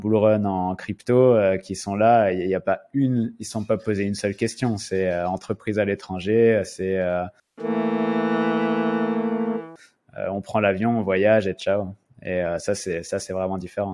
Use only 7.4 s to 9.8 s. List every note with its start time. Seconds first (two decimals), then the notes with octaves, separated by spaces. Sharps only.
7.62 E3 A3 A#3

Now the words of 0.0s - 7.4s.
bull run en crypto, qui sont là. Il n'y a pas une, ils sont pas posés une seule question. C'est entreprise à l'étranger, c'est